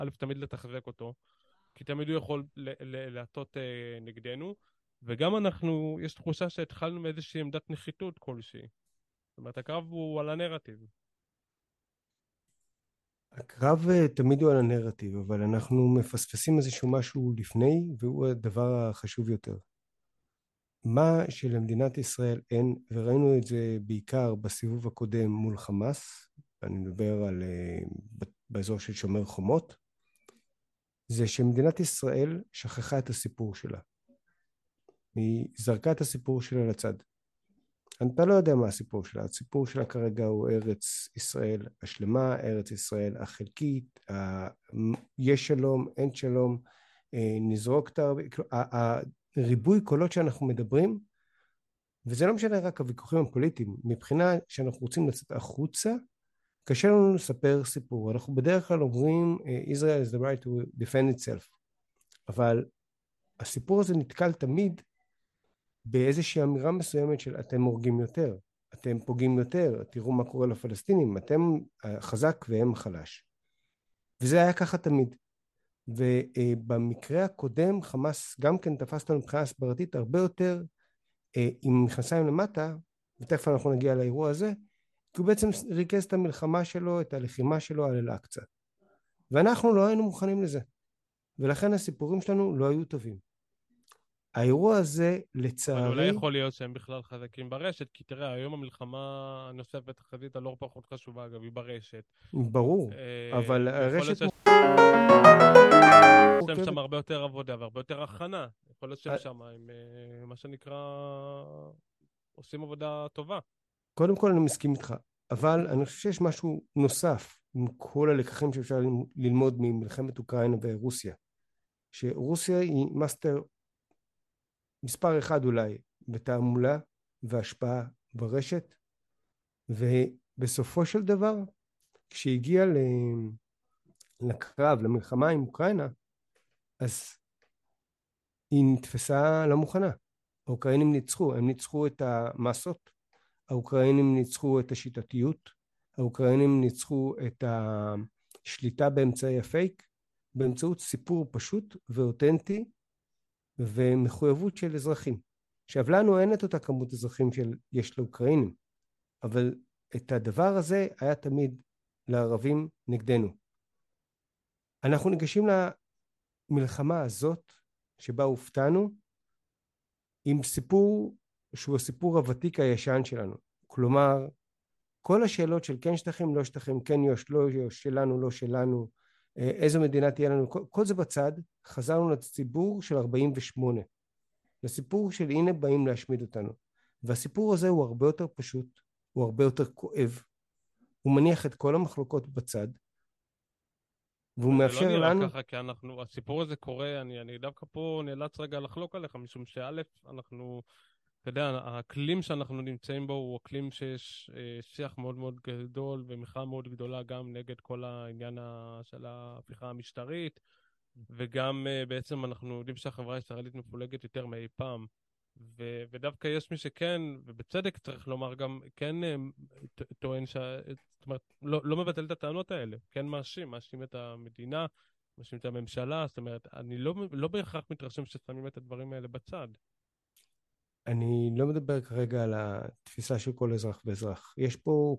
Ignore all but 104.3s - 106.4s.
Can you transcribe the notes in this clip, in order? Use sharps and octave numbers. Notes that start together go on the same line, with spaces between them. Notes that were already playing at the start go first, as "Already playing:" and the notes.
G3 G#4
C#3
C#4 A#4
A#3
B2 C#5
E2 D#5
B3 E5
G#3 B4
D#3 E5
G5
G#2
E5
C#4 G5
G#3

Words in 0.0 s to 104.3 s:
א', תמיד לתחזק אותו, כי תמיד הוא יכול להטות אה, נגדנו. וגם אנחנו, יש תחושה שהתחלנו מאיזושהי עמדת נחיתות כלשהי. זאת אומרת, הקרב הוא על הנרטיב. הקרב אה, תמיד הוא על הנרטיב, אבל אנחנו מפספסים איזשהו משהו לפני, והוא הדבר החשוב יותר. מה שלמדינת ישראל אין, וראינו את זה בעיקר בסיבוב הקודם מול חמאס, אני מדבר על אה, באזור של שומר חומות, זה שמדינת ישראל שכחה את הסיפור שלה. היא זרקה את הסיפור שלה לצד. אתה לא יודע מה הסיפור שלה, הסיפור שלה כרגע הוא ארץ ישראל השלמה, ארץ ישראל החלקית, ה- יש שלום, אין שלום, אה, נזרוק את הרבה, כאילו, הריבוי קולות שאנחנו מדברים, וזה לא משנה רק הוויכוחים הפוליטיים, מבחינה שאנחנו רוצים לצאת החוצה, קשה לנו לספר סיפור, אנחנו בדרך כלל אומרים אה, Israel is the right to defend itself, אבל הסיפור הזה נתקל תמיד באיזושהי אמירה מסוימת של אתם הורגים יותר, אתם פוגעים יותר, תראו מה קורה לפלסטינים, אתם החזק והם החלש. וזה היה ככה תמיד. ובמקרה הקודם חמאס גם כן תפס אותנו מבחינה הסברתית הרבה יותר אה, עם מכנסיים למטה, ותכף אנחנו נגיע לאירוע הזה, כי הוא בעצם ריכז את המלחמה שלו, את הלחימה שלו על אל-אקצא. ואנחנו לא היינו מוכנים לזה. ולכן הסיפורים שלנו לא היו טובים. האירוע הזה, אבל לצערי, אולי יכול להיות שהם בכלל חזקים ברשת, כי תראה, היום המלחמה הנוספת, החזית הלא פחות חשובה, אגב, היא ברשת. ברור, אה, אבל יכול להיות הרשת שיש להם